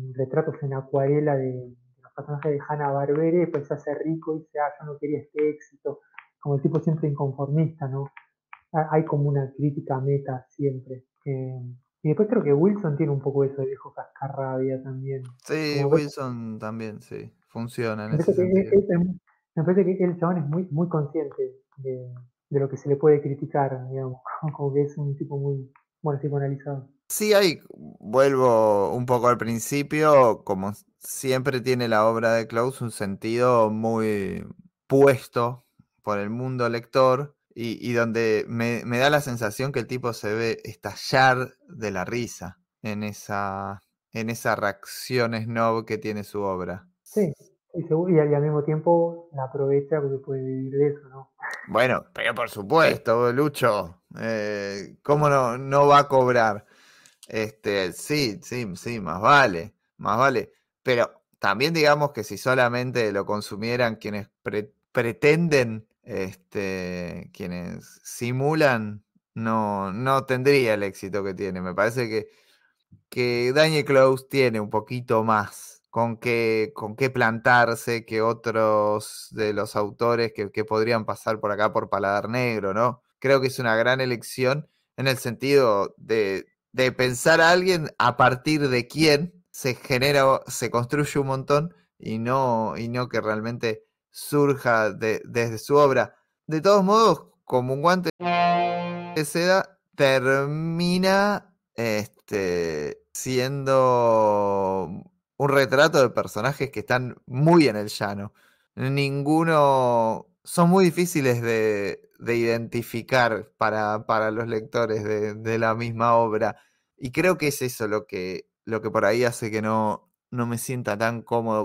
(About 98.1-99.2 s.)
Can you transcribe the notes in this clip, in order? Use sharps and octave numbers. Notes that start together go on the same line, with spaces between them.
A#2 F3
F3